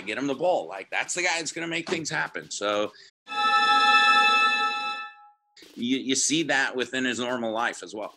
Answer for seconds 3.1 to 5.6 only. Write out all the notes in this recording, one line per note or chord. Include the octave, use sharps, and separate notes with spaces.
G#5 E6 A6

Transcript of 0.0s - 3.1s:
Get him the ball. Like that's the guy that's going make things happen. So